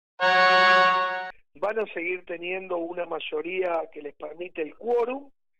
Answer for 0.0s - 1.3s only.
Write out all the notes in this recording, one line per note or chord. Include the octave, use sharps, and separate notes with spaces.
C#5 F#5 A#5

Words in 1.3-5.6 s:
van a seguir teniendo una mayoría que les permite el quórum